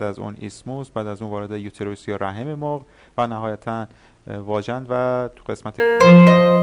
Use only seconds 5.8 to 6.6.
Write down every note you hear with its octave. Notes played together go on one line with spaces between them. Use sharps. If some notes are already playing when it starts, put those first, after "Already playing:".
Already playing: A#3
F3 C5
D#5